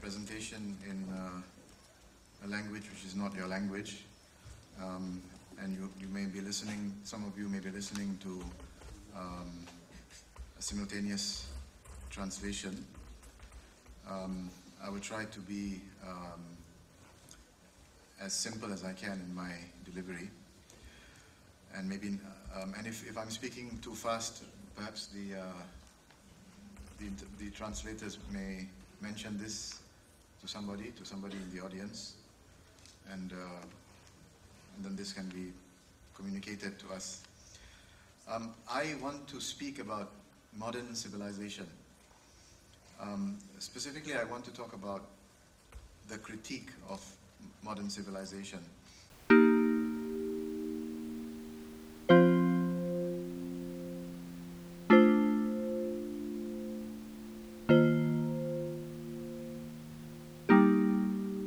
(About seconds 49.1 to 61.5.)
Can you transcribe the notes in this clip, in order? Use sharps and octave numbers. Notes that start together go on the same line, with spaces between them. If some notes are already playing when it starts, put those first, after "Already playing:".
A#3 D#4 G4
F3 C4 F4 C5
A3 D4 F4 C5
D#3 A#3 F4 C5
G3 A#3 D#4 G4